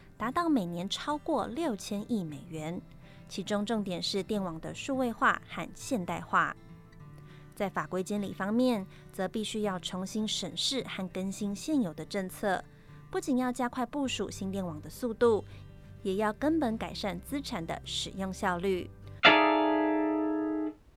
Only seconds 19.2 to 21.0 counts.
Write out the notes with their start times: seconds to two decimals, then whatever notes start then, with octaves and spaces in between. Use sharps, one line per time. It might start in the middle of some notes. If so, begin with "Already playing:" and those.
19.25 D#4 G#4 A4 D5 E5 F5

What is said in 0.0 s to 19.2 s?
达到每年超过六千亿美元。其中重点是电网的数位化和现代化。在法规监理方面，则必须要重新审视和更新现有的政策，不仅要加快部署新电网的速度，也要根本改善资产的使用效率。